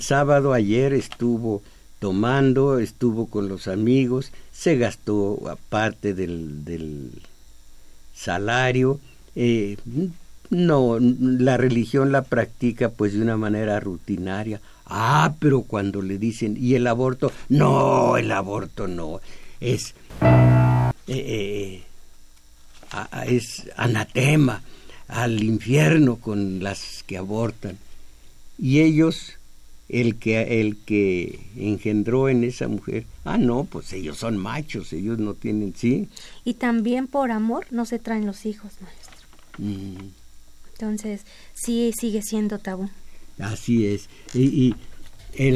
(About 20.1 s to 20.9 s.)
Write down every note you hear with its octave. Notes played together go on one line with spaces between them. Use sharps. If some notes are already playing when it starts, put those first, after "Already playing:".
B1 E5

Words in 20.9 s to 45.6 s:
eh, es anatema al infierno con las que abortan. Y ellos, el que, el que engendró en esa mujer, ah, no, pues ellos son machos, ellos no tienen, sí. Y también por amor no se traen los hijos, maestro. Mm. Entonces, sí sigue siendo tabú. Así es. Y, en